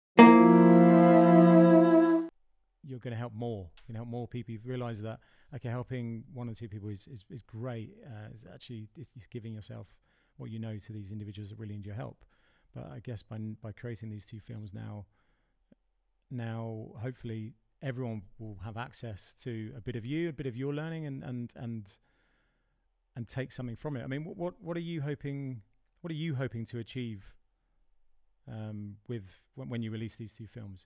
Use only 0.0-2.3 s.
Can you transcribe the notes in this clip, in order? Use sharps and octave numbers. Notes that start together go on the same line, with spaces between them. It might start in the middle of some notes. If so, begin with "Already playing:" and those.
F3 A#3 E4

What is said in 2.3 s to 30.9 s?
you're going to help more. You know, help more people. You've realised that okay, helping one or two people is is, is great. Uh, it's actually it's giving yourself what you know to these individuals that really need your help. But I guess by by creating these two films now, now hopefully everyone will have access to a bit of you, a bit of your learning, and and and and take something from it. I mean, what what are you hoping? What are you hoping to achieve um, with when, when, you release these two films?